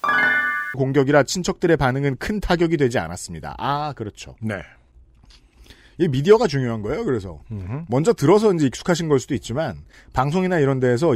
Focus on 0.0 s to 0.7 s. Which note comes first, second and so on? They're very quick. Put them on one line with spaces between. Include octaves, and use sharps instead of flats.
D6 G#6 F#6 C7 A6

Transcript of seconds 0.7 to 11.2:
공격이라 친척들의 반응은 큰 타격이 되지 않았습니다. 아, 그렇죠. 네. 이 미디어가 중요한 거예요, 그래서. 음. 먼저 들어서 이제 익숙하신 걸 수도 있지만, 방송이나 이런 데에서